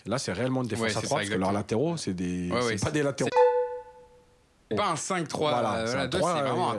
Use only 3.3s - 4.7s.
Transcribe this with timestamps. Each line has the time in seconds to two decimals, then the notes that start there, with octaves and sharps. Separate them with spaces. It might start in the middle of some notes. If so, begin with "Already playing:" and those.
3.32 B4 A5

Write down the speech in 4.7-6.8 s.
C'est pas un 5-3, Voilà, euh, c'est voilà, un deux, 3, c'est vraiment un ouais,